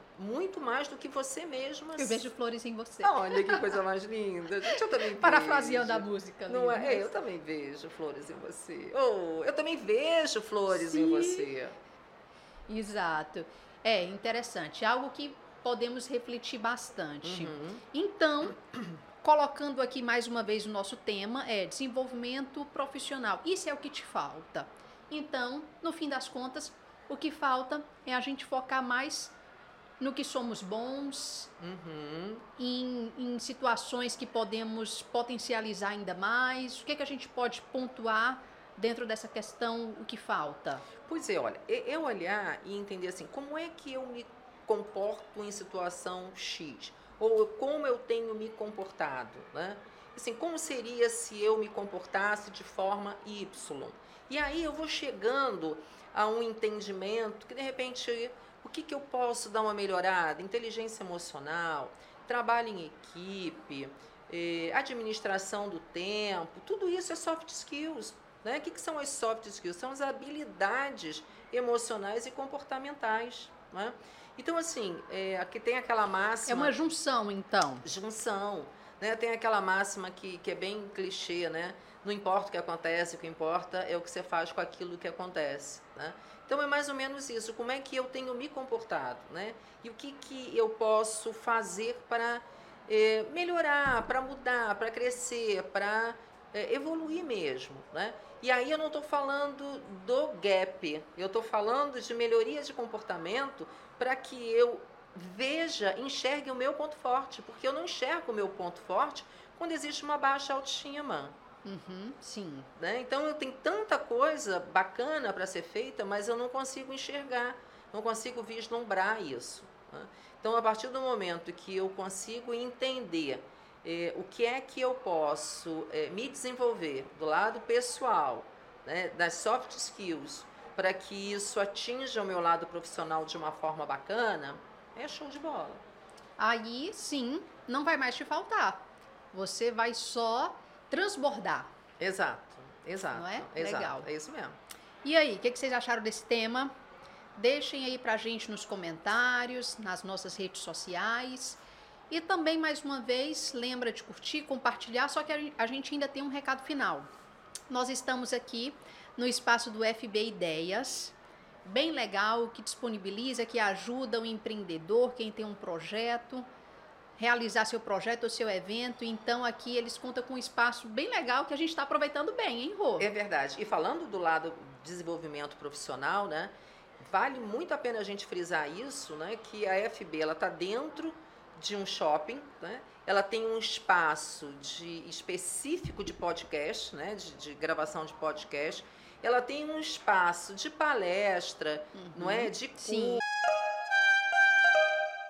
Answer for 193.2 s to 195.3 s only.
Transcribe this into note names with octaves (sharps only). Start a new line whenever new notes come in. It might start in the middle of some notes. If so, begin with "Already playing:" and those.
Already playing: G#5
F5
D#5
G#5
G5
F5 G5
F5
D#5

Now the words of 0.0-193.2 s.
muito mais do que você mesma. Eu vejo flores em você. Olha que coisa mais linda. Gente, eu também Parafraseando a música. Não é? É, eu também vejo flores em você. Oh, eu também vejo flores em Sim. você. Exato. É interessante. Algo que podemos refletir bastante. Uhum. Então, colocando aqui mais uma vez o nosso tema é desenvolvimento profissional. Isso é o que te falta. Então, no fim das contas, o que falta é a gente focar mais no que somos bons, Uhum. em, em situações que podemos potencializar ainda mais. O que, é que a gente pode pontuar dentro dessa questão, o que falta? Pois é, olha, é olhar e entender assim, como é que eu me comporto em situação X? Ou como eu tenho me comportado, né? Assim, como seria se eu me comportasse de forma Y? E aí eu vou chegando a um entendimento que, de repente, o que, que eu posso dar uma melhorada? Inteligência emocional, trabalho em equipe, eh, administração do tempo, tudo isso é soft skills. Né? O que, que são as soft skills? São as habilidades emocionais e comportamentais. Né? Então, assim, é, aqui tem aquela máxima. É uma junção, então. junção. Né? Tem aquela máxima que, que é bem clichê, né? Não importa o que acontece, o que importa é o que você faz com aquilo que acontece. Né? Então é mais ou menos isso. Como é que eu tenho me comportado, né? E o que, que eu posso fazer para eh, melhorar, para mudar, para crescer, para eh, evoluir mesmo, né? E aí eu não estou falando do gap, eu estou falando de melhoria de comportamento para que eu veja, enxergue o meu ponto forte, porque eu não enxergo o meu ponto forte quando existe uma baixa autoestima. Uhum, sim. Né? Então eu tenho tanta coisa bacana para ser feita, mas eu não consigo enxergar, não consigo vislumbrar isso. né? Então a partir do momento que eu consigo entender eh, o que é que eu posso eh, me desenvolver do lado pessoal, né, das soft skills, para que isso atinja o meu lado profissional de uma forma bacana, é show de bola. Aí sim, não vai mais te faltar. Você vai só transbordar. Exato, exato. Não é? Exato, Legal. É isso mesmo. E aí, o que, que vocês acharam desse tema? Deixem aí pra gente nos comentários, nas nossas redes sociais. E também, mais uma vez, lembra de curtir, compartilhar, só que a gen- a gente ainda tem um recado final. Nós estamos aqui no espaço do FB Ideias, bem legal, que disponibiliza, que ajuda o empreendedor, quem tem um projeto, realizar seu projeto ou seu evento. Então, aqui eles contam com um espaço bem legal que a gente está aproveitando bem, hein, Rô? É verdade. E falando do lado desenvolvimento profissional, né? Vale muito a pena a gente frisar isso, né? Que a FB ela está dentro de um shopping, né? Ela tem um espaço de específico de podcast, né? De, de gravação de podcast. Ela tem um espaço de palestra, não é? De Sim.